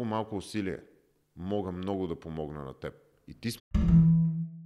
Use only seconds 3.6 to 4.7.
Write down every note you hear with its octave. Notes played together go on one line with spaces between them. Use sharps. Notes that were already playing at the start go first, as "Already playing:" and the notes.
G3
F3
E3